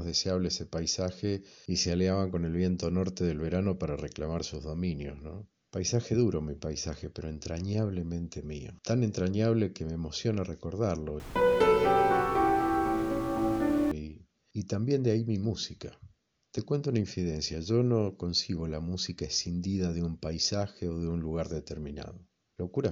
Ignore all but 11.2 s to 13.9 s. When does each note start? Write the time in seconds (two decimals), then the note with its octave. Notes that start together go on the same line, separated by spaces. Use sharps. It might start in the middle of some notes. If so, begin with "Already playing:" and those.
11.35 F#3 B4
11.60 F#3 A4
11.85 C#4 G4
12.11 F#4 A4
12.35 E4 G4
12.60 E4 G4
12.85 A2
13.10 C#4
13.36 A2
13.60 D4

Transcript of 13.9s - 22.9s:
y, y también de ahí mi música. Te cuento una infidencia, yo no concibo la música escindida de un paisaje o de un lugar determinado. Locura